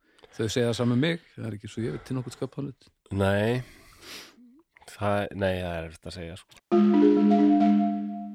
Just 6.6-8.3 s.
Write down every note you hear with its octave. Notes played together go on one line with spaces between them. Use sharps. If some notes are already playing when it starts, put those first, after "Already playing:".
G#3 F4
D4
G#4
G#3
F5
D4
G#3 F5